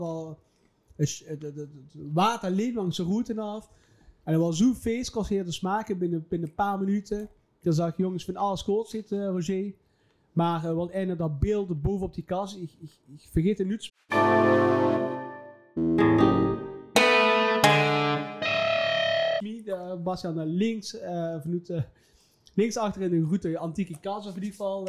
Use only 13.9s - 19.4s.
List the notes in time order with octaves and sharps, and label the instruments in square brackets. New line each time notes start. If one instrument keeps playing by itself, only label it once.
[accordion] G#2 A3 [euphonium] C3 [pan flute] F4 [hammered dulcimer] D5 A5 D6
[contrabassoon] E2
[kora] A2 G#3
[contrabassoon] F#1 [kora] D#4 G4
[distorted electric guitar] A3 [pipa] B3
[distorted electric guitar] D3 [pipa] G#3
[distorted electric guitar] D#5 E5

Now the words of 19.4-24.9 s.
meer. Bastiaan naar links, uh, vanuit, uh, links achter in de route, antieke kast of in ieder geval.